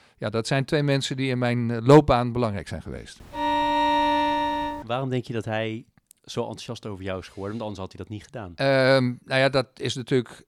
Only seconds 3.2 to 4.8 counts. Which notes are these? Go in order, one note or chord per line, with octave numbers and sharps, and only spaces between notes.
D4 A#5